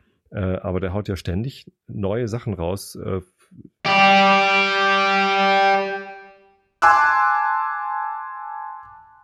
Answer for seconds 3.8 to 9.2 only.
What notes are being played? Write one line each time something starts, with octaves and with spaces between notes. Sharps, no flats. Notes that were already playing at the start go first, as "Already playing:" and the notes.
G4 D5
G#5 A5 C6 D6 E6 F#6